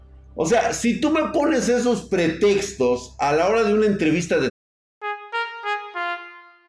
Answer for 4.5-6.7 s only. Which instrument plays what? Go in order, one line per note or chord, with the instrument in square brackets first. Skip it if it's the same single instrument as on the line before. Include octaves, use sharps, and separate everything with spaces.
[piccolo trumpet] G#4
A#4
G#4
F4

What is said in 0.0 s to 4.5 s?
O sea, si tú me pones esos pretextos a la hora de una entrevista de